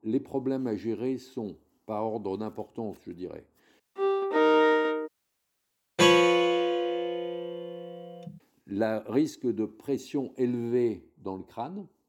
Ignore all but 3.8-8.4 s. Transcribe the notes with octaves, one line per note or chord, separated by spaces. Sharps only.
G4
D#4 A#4
F3 B4 C#5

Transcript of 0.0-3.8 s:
Les problèmes à gérer sont, par ordre d'importance, je dirais,